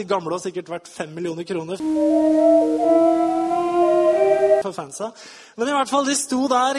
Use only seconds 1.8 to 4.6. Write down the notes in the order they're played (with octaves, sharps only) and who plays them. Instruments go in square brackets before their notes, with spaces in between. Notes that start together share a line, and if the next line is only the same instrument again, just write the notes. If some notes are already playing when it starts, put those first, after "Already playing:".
Already playing: [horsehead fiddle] D#4
[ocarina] D5
E5
D#5
D#5
E5
A#4
F5
[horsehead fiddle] E4 [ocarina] E5
[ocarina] F5
F#5
[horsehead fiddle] F4 [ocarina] F5
[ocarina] D#5
[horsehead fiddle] G4